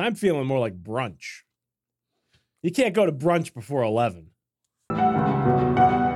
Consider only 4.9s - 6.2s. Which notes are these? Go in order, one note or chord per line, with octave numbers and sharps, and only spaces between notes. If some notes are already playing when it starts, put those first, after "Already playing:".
Already playing: A2 E3 G3 E6
F#5
C#2 C#3 G3
E2 B2 F#3
E2 B2 G3 F#5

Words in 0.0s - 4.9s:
I'm feeling more like brunch. You can't go to brunch before eleven.